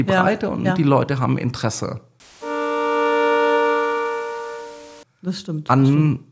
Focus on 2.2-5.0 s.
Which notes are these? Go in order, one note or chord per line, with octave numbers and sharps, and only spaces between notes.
D4 A#4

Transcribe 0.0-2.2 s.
die Breite ja, und ja. die Leute haben Interesse.